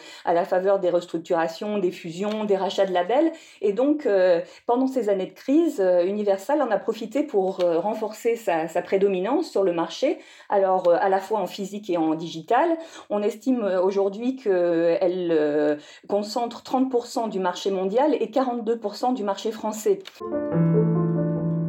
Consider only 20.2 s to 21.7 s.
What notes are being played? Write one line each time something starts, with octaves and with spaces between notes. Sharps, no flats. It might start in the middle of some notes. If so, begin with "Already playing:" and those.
Already playing: A3 F4
D4
E3
A3
F4
D4
E3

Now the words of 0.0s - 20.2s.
à la faveur des restructurations, des fusions, des rachats de labels, et donc pendant ces années de crise, Universal en a profité pour renforcer sa, sa prédominance sur le marché, alors à la fois en physique et en digital. On estime aujourd'hui qu'elle concentre 30% du marché mondial et 42% du marché français.